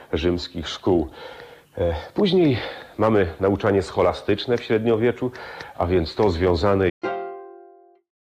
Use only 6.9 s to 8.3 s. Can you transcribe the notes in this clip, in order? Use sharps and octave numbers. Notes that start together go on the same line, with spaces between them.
F4 G4 C5 F5